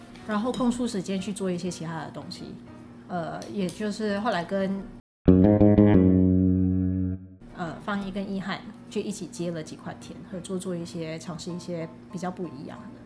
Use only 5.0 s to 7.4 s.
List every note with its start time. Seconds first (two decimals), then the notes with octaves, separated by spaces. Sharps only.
5.28 F#2
5.44 G#2
5.61 G#2
5.78 G#2
5.94 F#2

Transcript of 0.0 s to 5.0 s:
然后空出时间去做一些其他的东西。呃，也就是后来跟。